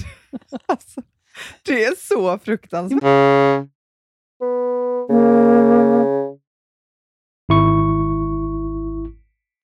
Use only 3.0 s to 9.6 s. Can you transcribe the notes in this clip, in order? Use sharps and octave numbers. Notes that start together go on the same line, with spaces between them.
C#3
B3
C#3 A#3
G#1 E4 C#6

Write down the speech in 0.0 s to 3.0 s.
alltså, det är så fruktansvärt.